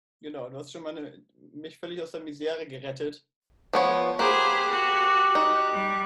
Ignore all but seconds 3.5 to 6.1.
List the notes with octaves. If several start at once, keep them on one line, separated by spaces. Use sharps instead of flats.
F3 B3 C#5
A#3 G4 G#4 C5 B5 F#6
F#4
D#4
G3